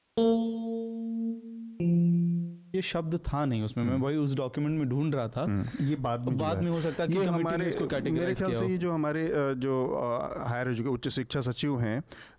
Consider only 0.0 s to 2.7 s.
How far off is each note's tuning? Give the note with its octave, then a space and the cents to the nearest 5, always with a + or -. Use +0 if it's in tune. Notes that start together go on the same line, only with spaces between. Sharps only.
A#3 -40
F3 -30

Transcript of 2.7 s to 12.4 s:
ये शब्द था नहीं उसमें। मैं वही उस डॉक्यूमेंट में ढूंढ रहा था। ये में बाद में हो सकता है कि हमारे इसको मेरे ख्याल से ये जो हमारे जो हायर एजुकेशन उच्च शिक्षा सचिव हैं